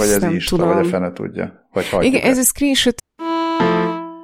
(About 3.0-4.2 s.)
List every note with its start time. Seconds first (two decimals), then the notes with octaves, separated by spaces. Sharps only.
3.22 E4
3.60 F3 A3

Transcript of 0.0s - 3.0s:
Vagy ez nem Insta, tudom. vagy a fene tudja. Vagy igen, ez a screenshot